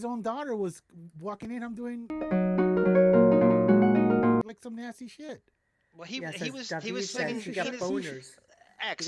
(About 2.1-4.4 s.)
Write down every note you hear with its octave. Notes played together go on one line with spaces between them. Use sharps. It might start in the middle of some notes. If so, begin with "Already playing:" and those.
Already playing: D#4
D#5
F#3
D#4 F#4
A#4
F#3
C#5
A#2 A#4
D#4
A#2
D#4
G#3 F#4
F#5
D#4 D#5
A#4
A#2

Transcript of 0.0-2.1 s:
own daughter was walking in. I'm doing